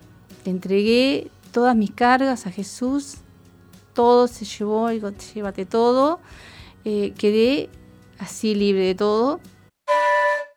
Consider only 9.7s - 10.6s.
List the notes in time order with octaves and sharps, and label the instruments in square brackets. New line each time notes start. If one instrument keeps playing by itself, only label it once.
[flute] D5 [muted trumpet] B5